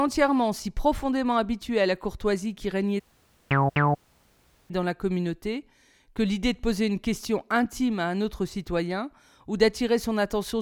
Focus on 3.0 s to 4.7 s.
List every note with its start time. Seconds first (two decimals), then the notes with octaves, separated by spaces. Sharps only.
3.51 C#3
3.76 D3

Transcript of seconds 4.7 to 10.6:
dans la communauté, que l'idée de poser une question intime à un autre citoyen ou d'attirer son attention